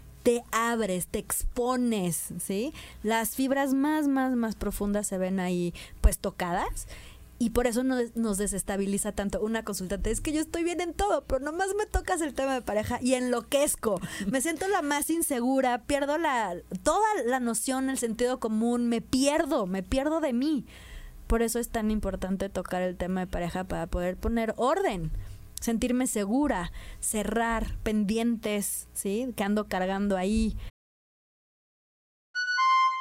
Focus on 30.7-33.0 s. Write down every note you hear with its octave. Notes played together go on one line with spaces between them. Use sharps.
F#6
F#6
C6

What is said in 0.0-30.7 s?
te abres, te expones, ¿sí? Las fibras más, más, más profundas se ven ahí pues tocadas y por eso nos, desestabiliza tanto una consultante. Es que yo estoy bien en todo, pero nomás me tocas el tema de pareja y enloquezco. Me siento la más insegura, pierdo la, toda la noción, el sentido común, me pierdo, me pierdo de mí. Por eso es tan importante tocar el tema de pareja para poder poner orden sentirme segura, cerrar pendientes, ¿sí? Que ando cargando ahí.